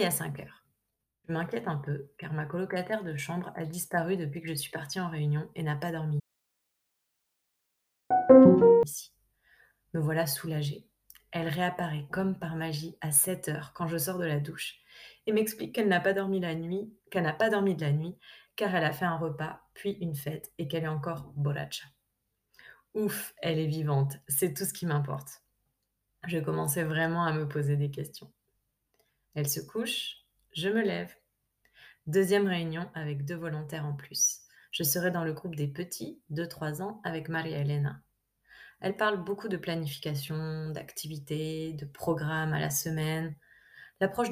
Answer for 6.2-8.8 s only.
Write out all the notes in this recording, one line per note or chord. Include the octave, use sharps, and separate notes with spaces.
F#5
C4
F#3
A#4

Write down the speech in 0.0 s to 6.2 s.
à 5 heures. Je m'inquiète un peu, car ma colocataire de chambre a disparu depuis que je suis partie en réunion et n'a pas dormi